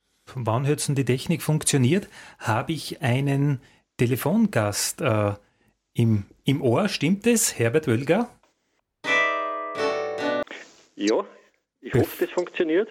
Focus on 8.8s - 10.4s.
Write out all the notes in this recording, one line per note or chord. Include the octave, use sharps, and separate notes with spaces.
D#4 G#4 B4 C5 D5 E5
A2 G3 F#4 A4
B2 D4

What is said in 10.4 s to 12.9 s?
Ja, ich Perf hoffe, das funktioniert.